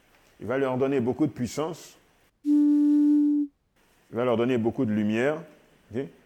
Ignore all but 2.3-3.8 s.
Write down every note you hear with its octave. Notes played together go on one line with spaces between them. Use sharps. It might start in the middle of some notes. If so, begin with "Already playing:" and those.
D4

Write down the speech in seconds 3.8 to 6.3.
il va leur donner beaucoup de lumière,